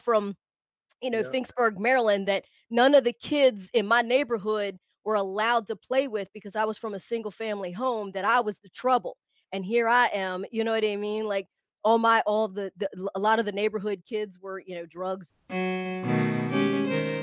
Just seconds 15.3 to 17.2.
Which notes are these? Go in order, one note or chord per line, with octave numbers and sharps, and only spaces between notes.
F#3
B2 D#3 A3
G#3 C#4 G4
D#3 A#4 C5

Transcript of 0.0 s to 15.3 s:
from you know finksburg maryland that none of the kids in my neighborhood were allowed to play with because I was from a single family home that I was the trouble. And here I am, you know what I mean? Like all my all the, the a lot of the neighborhood kids were, you know, drugs